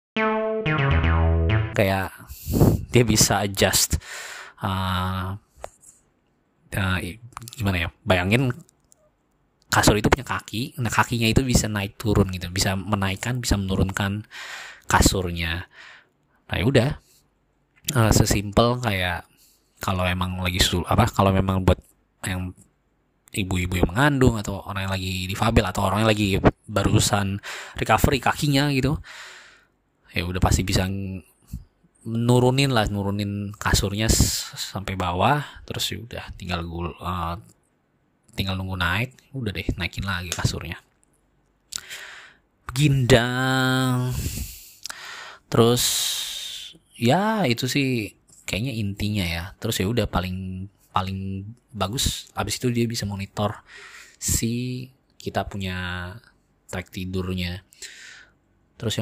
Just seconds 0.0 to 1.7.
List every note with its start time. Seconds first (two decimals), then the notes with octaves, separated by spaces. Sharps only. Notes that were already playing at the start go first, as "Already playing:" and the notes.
0.16 A3
0.66 D#3
0.78 C#3
0.91 E2
1.03 E2
1.49 A2